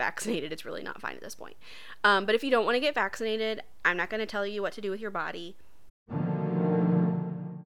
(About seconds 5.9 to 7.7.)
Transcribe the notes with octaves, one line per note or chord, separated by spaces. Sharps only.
B2 D3 D#3 F3 A3 A#3